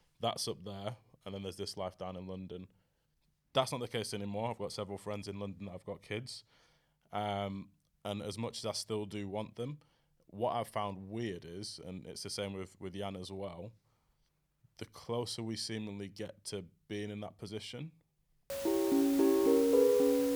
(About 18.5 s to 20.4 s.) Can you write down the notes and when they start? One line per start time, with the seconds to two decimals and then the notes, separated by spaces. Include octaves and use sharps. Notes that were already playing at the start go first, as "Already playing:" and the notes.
Already playing: C#5
18.65 E4 G4
18.92 C#4
19.19 E4 G4
19.46 C#4 A#4
19.73 G#4 B4
20.00 C#4